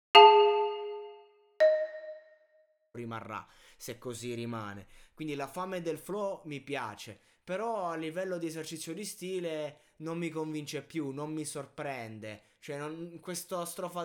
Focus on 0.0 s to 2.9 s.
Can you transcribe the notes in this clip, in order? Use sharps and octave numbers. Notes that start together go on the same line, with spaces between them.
G#4 F5 A5
D#5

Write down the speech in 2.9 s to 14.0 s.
rimarrà, se così rimane. Quindi la fame del mi piace, però a livello di esercizio di stile non mi convince più, non mi sorprende. Cioè, non, questa strofa